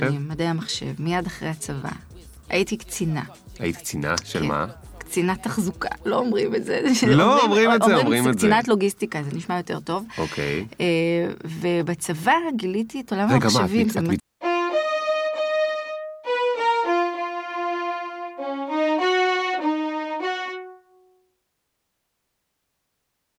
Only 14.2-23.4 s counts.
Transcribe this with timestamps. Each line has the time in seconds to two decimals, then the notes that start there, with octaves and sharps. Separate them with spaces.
14.43 F4
14.72 D#5
15.34 D#5
16.26 B4
16.56 A#4
16.87 F4
17.17 F4
18.38 C#4
18.69 D#4
18.99 F#4
19.60 D#4
20.21 F#4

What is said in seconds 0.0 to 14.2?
שנים, מדעי המחשב, מיד אחרי הצבא. הייתי קצינה. היית קצינה של כן. מה? קצינת תחזוקה, לא אומרים את זה. לא, אומרים את זה, אומרים את זה. קצינת לוגיסטיקה, זה נשמע יותר טוב. אוקיי. אה, ובצבא גיליתי את עולם רגע, מה, המחשבים, את- זה את מצחיק.